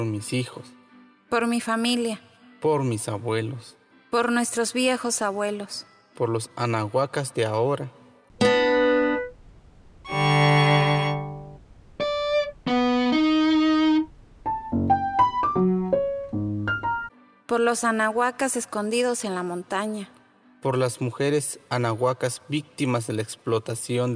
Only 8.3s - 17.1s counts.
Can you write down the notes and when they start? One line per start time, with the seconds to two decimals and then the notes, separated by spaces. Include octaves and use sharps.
8.41 B3 D4 B4
10.08 D3 G3 C#6
12.01 D5
12.67 B3
13.12 D#4
14.46 A5
14.72 F#1
14.90 G5
15.19 B5
15.43 D6
15.55 F#3
15.93 C#5
16.33 G#2
16.68 F6
16.83 A#5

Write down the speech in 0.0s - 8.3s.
mis hijos, por mi familia, por mis abuelos, por nuestros viejos abuelos, por los anahuacas de ahora,